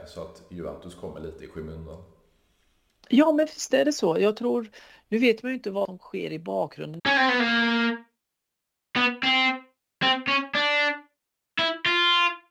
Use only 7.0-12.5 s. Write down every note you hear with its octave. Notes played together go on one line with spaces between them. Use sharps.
C#4
C4
B3
A#3
B3
C4
C4
C#4
D4
E4
F4